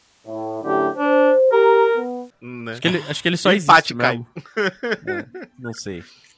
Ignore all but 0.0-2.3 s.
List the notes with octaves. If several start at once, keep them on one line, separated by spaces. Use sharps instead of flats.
A2
F#2 A2 D3 G4
D4 C5
G4 A#4 A#5
B3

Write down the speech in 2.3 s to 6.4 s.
Né? Acho que ele, acho que ele só Empate, existe mesmo. É, não sei.